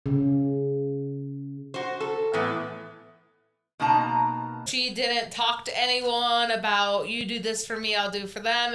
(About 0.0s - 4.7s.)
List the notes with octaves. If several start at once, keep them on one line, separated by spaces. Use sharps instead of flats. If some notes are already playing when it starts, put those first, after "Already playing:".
C#3
F#4 C5
A4
A2 E3 B3
B2 A#3 D#4 A5 A#5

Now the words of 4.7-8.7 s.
she didn't talk to anyone about you do this for me, I'll do for them.